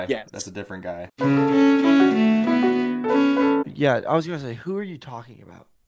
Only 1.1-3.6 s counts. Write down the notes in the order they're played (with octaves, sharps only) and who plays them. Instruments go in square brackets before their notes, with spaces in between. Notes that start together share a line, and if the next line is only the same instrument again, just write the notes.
[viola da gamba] C#3 [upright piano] B4
[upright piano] A4
[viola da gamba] C#4 [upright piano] A4
[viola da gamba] C#4 [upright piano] E4
[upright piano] F#4
[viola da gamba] A3
[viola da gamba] B3 [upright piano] E4
[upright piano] F#4
A4
[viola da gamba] C#4 [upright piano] B4
[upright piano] B4
A4